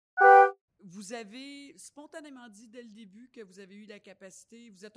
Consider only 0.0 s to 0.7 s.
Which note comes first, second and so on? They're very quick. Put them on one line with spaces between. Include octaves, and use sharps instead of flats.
F#5 G4 B4 G5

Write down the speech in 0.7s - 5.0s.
vous avez spontanément dit dès le début que vous avez eu la capacité, vous êtes